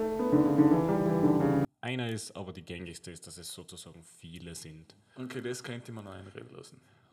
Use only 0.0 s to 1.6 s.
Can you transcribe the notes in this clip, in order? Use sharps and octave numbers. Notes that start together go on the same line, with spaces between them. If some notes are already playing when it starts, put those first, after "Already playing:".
Already playing: A3
B3
D3
C#3
D3
E3
G3
E3
D3
C#3